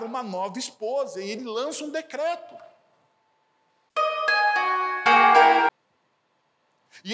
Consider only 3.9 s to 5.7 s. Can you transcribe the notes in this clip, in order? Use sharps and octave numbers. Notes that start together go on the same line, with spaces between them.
D#5
G#5
F#4
A#3 F#4 G#4 G5
E4 A#4 G5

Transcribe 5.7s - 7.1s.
E